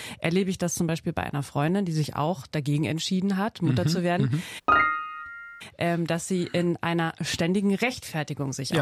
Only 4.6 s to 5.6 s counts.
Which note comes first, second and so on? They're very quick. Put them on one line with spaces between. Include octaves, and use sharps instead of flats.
D#6 F6 A#6 C7